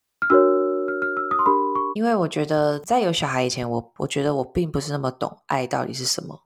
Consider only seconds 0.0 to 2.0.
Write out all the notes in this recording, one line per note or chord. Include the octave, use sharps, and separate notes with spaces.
F6
D4 F#4 A#4 C#5 E6
F6
F6
E6
D#6
C6
D4 G4 A#4 B5
C#6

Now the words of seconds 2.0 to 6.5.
因为我觉得在有小孩以前，我我觉得我并不是那么懂爱到底是什么。